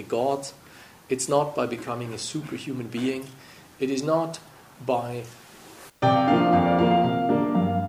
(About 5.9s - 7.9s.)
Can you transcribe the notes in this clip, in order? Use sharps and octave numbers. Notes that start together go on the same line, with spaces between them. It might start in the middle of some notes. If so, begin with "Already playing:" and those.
C3 D5 G5
F5
F3 A#3 D4 F5
F2 F5
D5
F3 A#3 F5
F5
C3 F5
G3 A#3 D4
G2 F5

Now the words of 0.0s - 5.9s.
the gods, it's not by becoming a superhuman being, it is not by